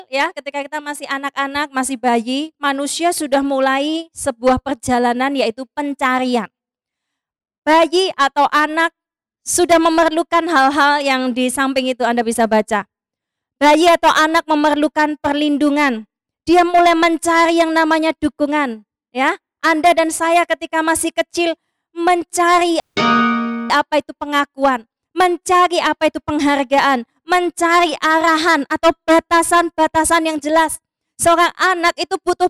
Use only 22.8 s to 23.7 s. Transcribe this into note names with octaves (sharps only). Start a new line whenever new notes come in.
A#3 A#4 D#5 F#5